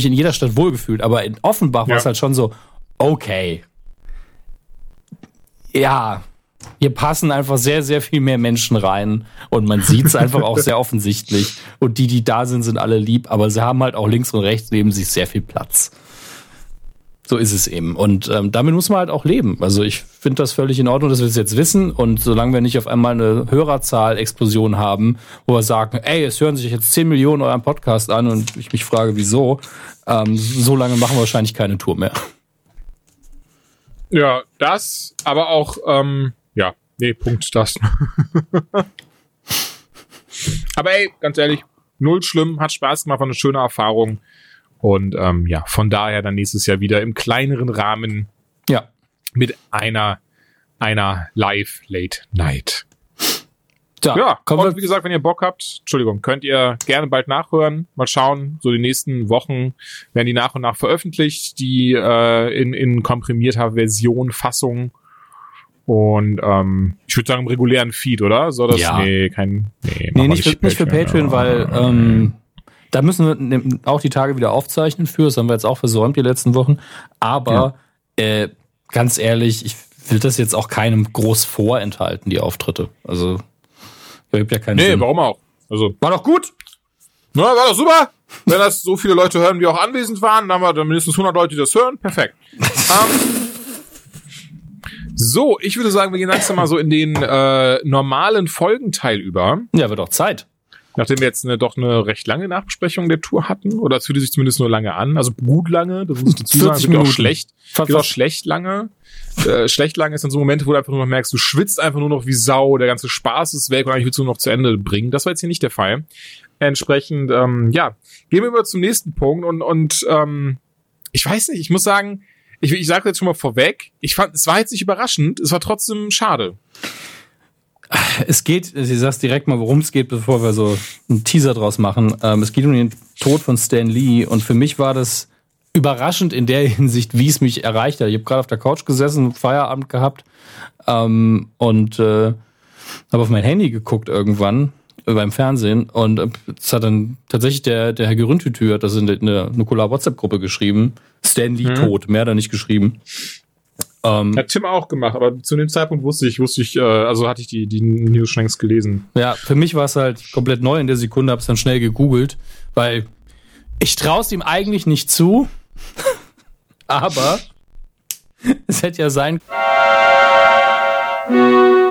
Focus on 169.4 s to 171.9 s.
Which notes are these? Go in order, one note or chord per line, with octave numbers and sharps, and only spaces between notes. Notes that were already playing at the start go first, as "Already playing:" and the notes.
C#5 E5 F5 G5 A#5
B3 F#4